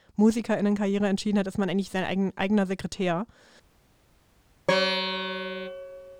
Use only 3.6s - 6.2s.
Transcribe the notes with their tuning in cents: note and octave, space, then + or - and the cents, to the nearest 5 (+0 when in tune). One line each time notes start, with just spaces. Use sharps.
F#3 +40 C#5 -20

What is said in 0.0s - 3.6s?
MusikerInnenkarriere entschieden hat, ist man eigentlich sein eigen, eigener Sekretär.